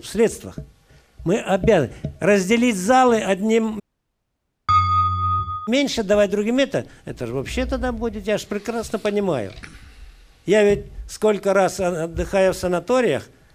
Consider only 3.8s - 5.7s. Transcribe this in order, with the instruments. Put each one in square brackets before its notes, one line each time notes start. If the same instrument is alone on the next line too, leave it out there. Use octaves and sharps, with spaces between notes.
[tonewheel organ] F#2 [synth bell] D#6